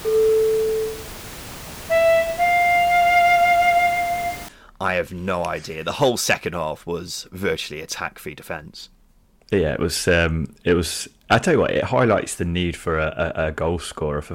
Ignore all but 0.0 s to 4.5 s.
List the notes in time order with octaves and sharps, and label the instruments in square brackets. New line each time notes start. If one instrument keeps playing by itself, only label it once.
[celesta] A4
[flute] E5
F5